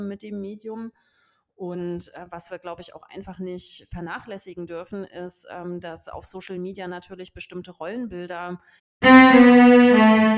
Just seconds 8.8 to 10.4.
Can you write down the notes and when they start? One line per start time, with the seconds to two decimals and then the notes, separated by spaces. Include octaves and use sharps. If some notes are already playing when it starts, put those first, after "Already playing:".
9.03 C4
9.33 B3
9.93 A3